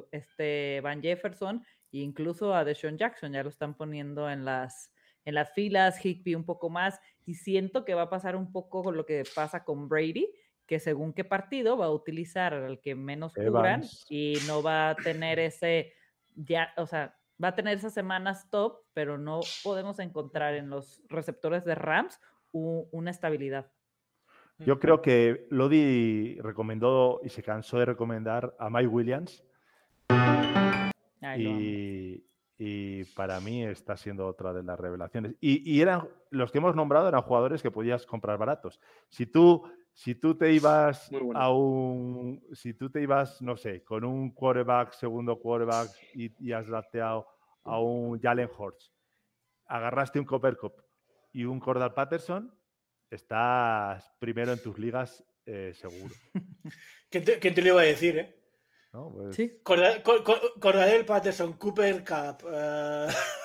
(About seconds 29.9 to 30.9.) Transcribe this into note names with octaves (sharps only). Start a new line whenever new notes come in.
B2
D4
F#7
G3
D7